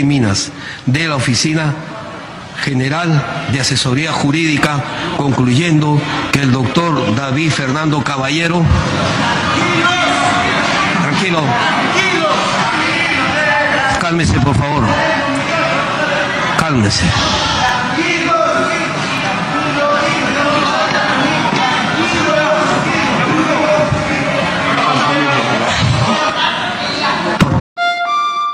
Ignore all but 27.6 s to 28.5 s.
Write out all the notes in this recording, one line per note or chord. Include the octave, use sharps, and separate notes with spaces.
F5
D6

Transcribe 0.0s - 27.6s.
Minas, de la Oficina General de Asesoría Jurídica, concluyendo que el doctor David Fernando Caballero Tranquilo. Cálmese, por favor. Cálmese. Por